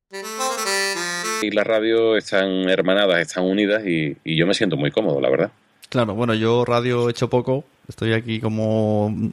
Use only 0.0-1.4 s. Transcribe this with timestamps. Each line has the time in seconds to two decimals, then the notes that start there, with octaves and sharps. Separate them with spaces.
0.13 G3
0.23 A3
0.39 C4
0.49 A#3
0.57 A3
0.66 G3
0.95 F3
1.24 A3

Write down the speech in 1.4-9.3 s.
y la radio están hermanadas, están unidas y, y yo me siento muy cómodo, la verdad. Claro, bueno, yo radio he hecho poco, estoy aquí como,